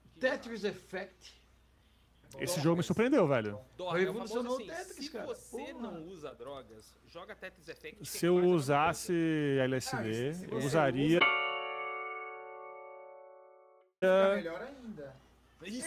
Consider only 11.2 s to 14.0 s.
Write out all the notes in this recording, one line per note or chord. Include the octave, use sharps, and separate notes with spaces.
F#4 A4 C#5 D5 F5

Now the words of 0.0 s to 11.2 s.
Que Tetris Effect. Esse jogo me surpreendeu, velho. Dorme, é Revolucionou famoso o assim, Tetris, se cara. você Porra. não usa drogas, joga Tetris Effect. Se eu usasse Ah, LSD, se eu usa, usaria.